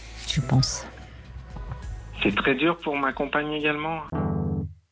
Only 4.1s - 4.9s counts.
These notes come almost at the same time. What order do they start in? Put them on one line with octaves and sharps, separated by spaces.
E2 D3 G2